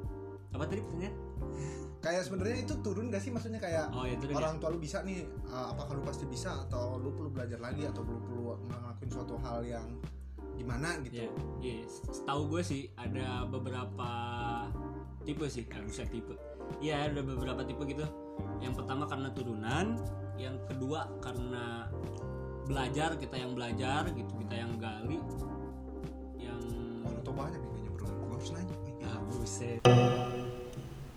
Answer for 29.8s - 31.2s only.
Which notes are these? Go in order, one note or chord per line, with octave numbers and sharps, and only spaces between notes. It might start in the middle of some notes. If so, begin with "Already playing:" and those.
B2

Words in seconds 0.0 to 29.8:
apa tadi pertanyaan Kayak sebenarnya itu turun gak sih maksudnya kayak oh ya orang tua lu bisa nih uh, apakah lu pasti bisa atau lu perlu belajar lagi atau lu perlu ngelakuin suatu hal yang gimana gitu Iya, iya. Setahu gue sih ada beberapa tipe sih, kan bisa tipe. Iya, ada beberapa tipe gitu. Yang pertama karena turunan, yang kedua karena belajar kita yang belajar gitu, kita yang gali. Yang Oh, banyak nih kayaknya bro gue harus nanya Wih, ah buset.